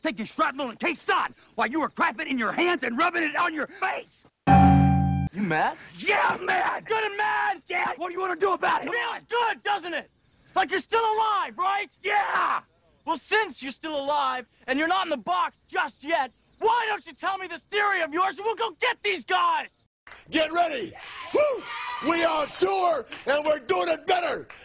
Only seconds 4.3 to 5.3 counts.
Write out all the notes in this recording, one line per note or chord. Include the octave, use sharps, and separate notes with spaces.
E2 C#3 F#3 C#4 G5